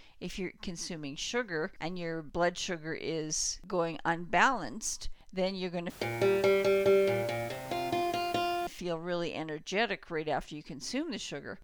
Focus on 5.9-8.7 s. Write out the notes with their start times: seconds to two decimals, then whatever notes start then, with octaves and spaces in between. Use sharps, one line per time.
6.01 A#2
6.21 G3
6.44 G3
6.64 G3
6.86 G3
7.07 A#2
7.29 A#2
7.50 C3
7.71 F4
7.92 F4
8.13 F4
8.34 F4